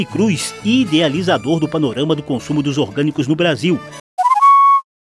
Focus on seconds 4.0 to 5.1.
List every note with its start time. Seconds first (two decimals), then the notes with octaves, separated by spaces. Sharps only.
4.18 F#5
4.24 B5
4.30 C6
4.35 G#5
4.41 C#6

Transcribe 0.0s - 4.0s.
Cruz, idealizador do panorama do consumo dos orgânicos no Brasil.